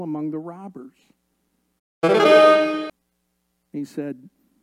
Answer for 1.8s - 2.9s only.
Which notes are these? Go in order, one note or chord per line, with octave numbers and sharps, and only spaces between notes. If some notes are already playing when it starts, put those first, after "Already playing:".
E3
G3
A3
G#4
D#4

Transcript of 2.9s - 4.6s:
He said,